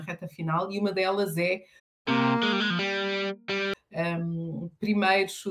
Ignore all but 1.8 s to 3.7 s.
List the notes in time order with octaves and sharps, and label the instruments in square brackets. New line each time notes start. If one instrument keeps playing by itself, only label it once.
[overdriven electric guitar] C3 [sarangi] A#3
[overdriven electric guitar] G#3
G3
G#3
F3
G3
G3